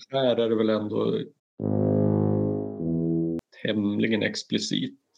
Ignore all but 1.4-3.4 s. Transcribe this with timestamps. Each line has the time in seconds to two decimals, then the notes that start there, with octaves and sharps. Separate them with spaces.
1.59 G#1
2.79 E2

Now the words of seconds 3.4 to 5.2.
tämligen explicit.